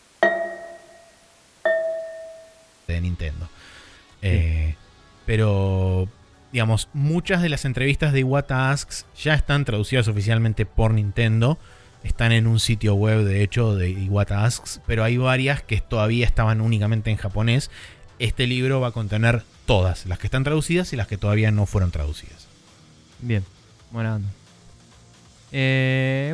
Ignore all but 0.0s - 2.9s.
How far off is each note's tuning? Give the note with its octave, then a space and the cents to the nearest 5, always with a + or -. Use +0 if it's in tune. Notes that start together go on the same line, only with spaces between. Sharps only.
E5 +30
E5 -25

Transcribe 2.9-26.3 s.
de Nintendo. Eh, pero, digamos, muchas de las entrevistas de Iwata Asks ya están traducidas oficialmente por Nintendo. Están en un sitio web, de hecho, de Iwata Asks, pero hay varias que todavía estaban únicamente en japonés. Este libro va a contener todas, las que están traducidas y las que todavía no fueron traducidas. Bien, buena onda. Eh,